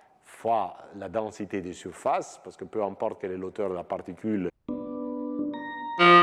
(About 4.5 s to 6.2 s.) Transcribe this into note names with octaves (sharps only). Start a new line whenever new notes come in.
B3 D4
A#5
F3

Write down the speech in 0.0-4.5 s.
fois la densité des surfaces, parce que peu importe quelle est l'auteur de la particule,